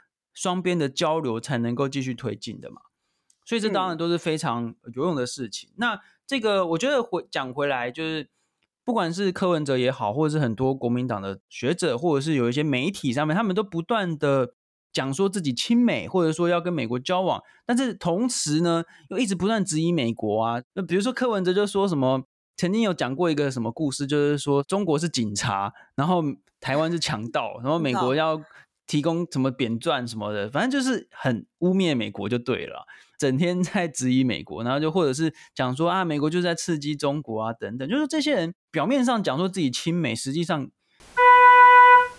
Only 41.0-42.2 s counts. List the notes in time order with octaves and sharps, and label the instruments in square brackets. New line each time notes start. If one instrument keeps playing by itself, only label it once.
[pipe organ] B4